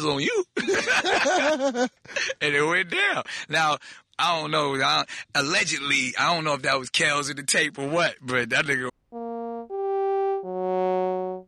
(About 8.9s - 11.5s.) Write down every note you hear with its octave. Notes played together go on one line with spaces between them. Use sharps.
A#3
G4
F#3